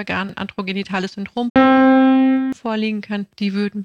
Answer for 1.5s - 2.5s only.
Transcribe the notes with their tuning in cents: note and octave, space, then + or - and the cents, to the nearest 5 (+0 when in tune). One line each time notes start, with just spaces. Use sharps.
C4 +10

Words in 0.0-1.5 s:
gar ein androgenitales Syndrom